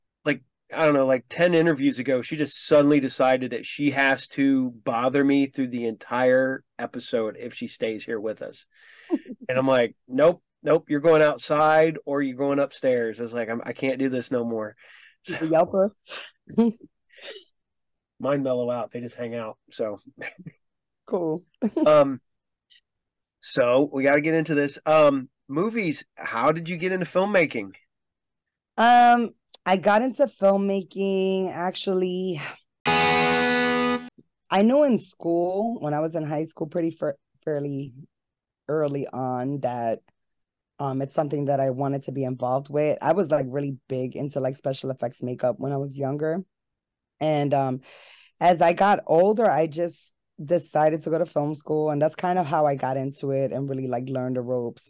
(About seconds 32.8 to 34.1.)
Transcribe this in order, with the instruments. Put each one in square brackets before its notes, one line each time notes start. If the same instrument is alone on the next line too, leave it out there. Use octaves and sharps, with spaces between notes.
[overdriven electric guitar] B3 G#4